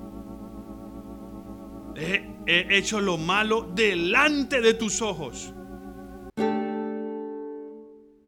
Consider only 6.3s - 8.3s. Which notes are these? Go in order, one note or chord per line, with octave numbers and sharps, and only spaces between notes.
A3 D4 G4 A4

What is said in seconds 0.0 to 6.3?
He, he hecho lo malo delante de tus ojos